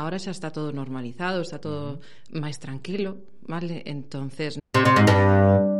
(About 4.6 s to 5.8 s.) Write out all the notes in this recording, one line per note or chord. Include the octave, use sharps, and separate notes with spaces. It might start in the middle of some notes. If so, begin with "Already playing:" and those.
C3
C3
G#2
G2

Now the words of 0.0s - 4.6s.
Ahora xa está todo normalizado, está todo uh -huh. máis tranquilo, vale? Entonces,